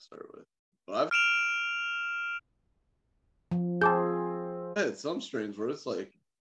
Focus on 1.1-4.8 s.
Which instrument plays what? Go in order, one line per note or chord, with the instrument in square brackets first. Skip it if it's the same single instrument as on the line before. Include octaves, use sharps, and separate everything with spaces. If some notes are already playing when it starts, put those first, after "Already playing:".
[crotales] F6 D7 E7 F7
[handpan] F3
[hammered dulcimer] C4 F4 [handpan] G#4 [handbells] A5 D6 G6